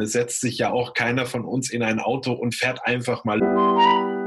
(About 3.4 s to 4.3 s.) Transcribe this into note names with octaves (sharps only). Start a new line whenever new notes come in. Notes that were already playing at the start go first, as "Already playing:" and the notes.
Already playing: G3 B3 E4 G4 B4
C6
A#5
B5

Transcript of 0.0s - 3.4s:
Es setzt sich ja auch keiner von uns in ein Auto und fährt einfach mal